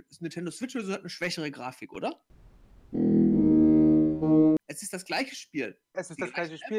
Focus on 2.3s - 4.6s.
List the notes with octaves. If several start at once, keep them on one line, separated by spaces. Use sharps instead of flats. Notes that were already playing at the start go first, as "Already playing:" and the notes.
E1
D#2
D#3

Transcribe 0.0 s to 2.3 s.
Nintendo Switch oder so hat eine schwächere Grafik, oder?